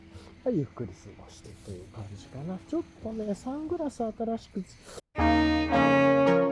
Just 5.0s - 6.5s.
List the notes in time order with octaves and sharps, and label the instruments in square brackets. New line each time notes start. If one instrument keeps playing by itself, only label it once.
[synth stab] D#2 C#3 A#3 [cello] D#4
[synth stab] F2 C#3 A#3 [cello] C#4
[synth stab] F3 C#4 A#4 C#5